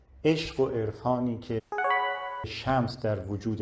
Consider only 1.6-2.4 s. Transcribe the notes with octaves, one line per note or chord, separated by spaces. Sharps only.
G#4
F#5
C#5
B5